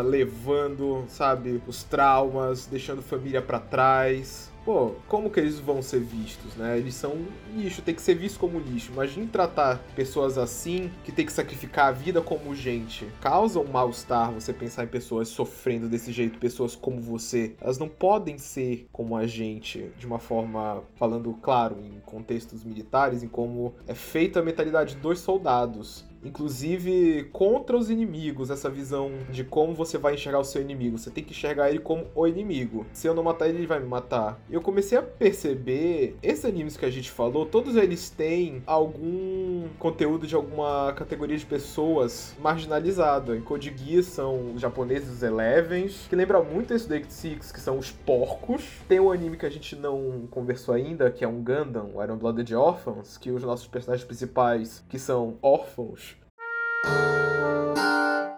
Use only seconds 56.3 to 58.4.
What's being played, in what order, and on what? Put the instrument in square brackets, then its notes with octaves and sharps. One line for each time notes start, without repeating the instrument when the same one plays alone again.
[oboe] A#4
[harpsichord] E2 D3
[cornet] D4
[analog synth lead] D4 [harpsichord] G#4 A#4 C5 [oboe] F#5 [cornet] G5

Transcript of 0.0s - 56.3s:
levando, sabe, os traumas, deixando família para trás? Pô, como que eles vão ser vistos, né? Eles são lixo, tem que ser visto como lixo. Imagine tratar pessoas assim, que tem que sacrificar a vida como gente. Causa um mal-estar você pensar em pessoas sofrendo desse jeito, pessoas como você. Elas não podem ser como a gente, de uma forma, falando, claro, em contextos militares, em como é feita a mentalidade dos soldados. Inclusive contra os inimigos, essa visão de como você vai enxergar o seu inimigo. Você tem que enxergar ele como o inimigo. Se eu não matar ele, ele vai me matar. Eu comecei a perceber, esses animes que a gente falou, todos eles têm algum conteúdo de alguma categoria de pessoas marginalizada. Em Code Geass são os japoneses, os Elevens, que lembra muito esse Deck Six, que são os porcos. Tem um anime que a gente não conversou ainda, que é um Gundam, o Iron Blooded Orphans, que os nossos personagens principais, que são órfãos, much.